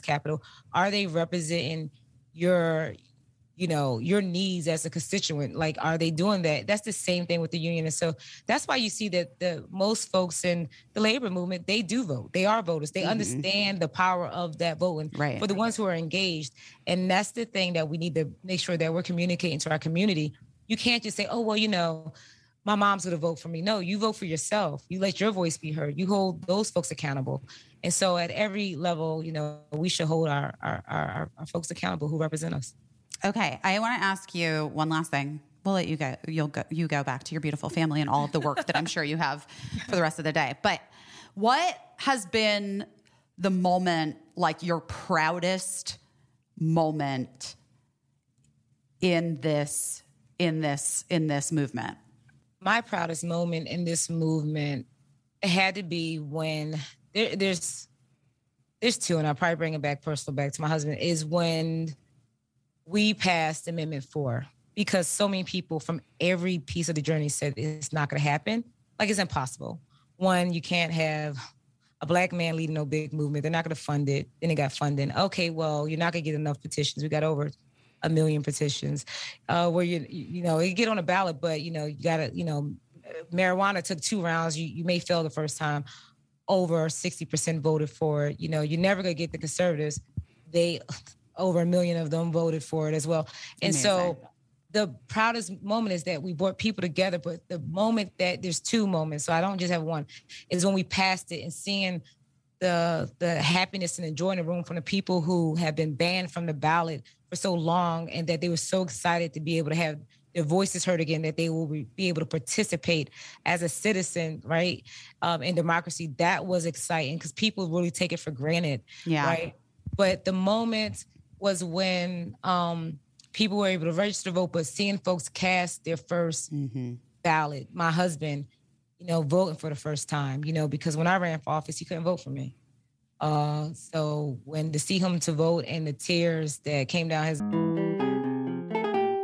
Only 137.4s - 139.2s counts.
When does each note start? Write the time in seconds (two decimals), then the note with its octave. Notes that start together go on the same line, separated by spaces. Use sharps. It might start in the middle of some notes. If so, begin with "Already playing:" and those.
Already playing: G#2
137.53 E3
137.77 G3
137.99 C3 G#4
138.24 C3
138.47 F3
138.71 A3 A4
138.84 G#4
138.94 A#2 G4